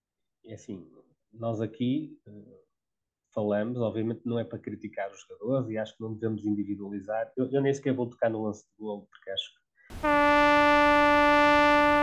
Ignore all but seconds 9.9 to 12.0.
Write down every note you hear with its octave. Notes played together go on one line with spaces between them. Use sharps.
D4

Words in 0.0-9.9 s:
é assim, nós aqui uh, falamos, obviamente não é para criticar os jogadores e acho que não devemos individualizar. Eu, eu nem sequer vou tocar no lance de gol, porque acho que